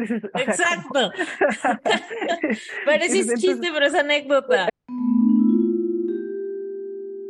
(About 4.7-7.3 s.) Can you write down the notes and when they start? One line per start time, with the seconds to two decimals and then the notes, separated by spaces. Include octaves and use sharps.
4.89 B3
4.98 A3
5.09 C4
5.19 D4
5.29 D4
5.39 E4
5.49 F4
6.08 G4